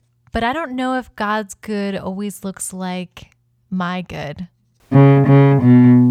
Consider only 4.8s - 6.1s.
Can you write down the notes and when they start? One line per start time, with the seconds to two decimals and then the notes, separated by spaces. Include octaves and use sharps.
4.93 C#3
5.27 C#3
5.62 B2